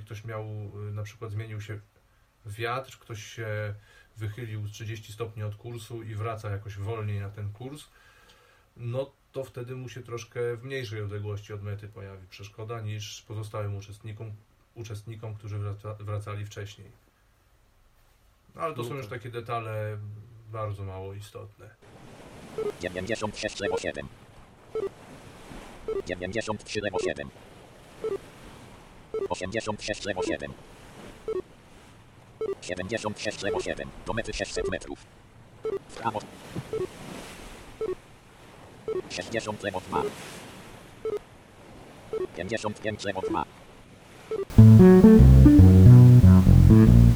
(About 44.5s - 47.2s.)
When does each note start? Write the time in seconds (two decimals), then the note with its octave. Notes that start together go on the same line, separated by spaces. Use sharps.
44.58 A2
44.79 F#3
45.04 A3
45.19 C2
45.45 D4
45.59 F#2
45.86 B2
46.23 F#2
46.46 F1
46.70 A2
46.87 A#1